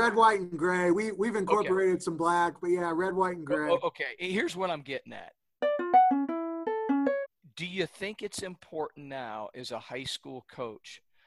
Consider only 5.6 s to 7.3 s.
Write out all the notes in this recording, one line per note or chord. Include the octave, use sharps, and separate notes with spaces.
D5
F4
F#5
C#4
E4
A4
C#4
C#5